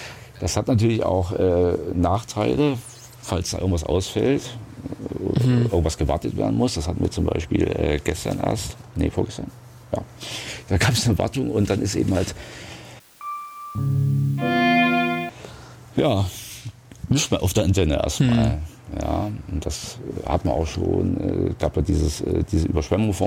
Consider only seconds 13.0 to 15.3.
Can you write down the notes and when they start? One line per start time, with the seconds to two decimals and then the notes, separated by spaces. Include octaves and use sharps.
13.21 D6
13.75 G#2 C#3
14.41 E3 B3 F4 D5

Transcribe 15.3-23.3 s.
ja, nicht mehr auf der Antenne erstmal. Mhm. Ja, und das hat man auch schon, äh, gab ja dieses, äh, diese Überschwemmung vor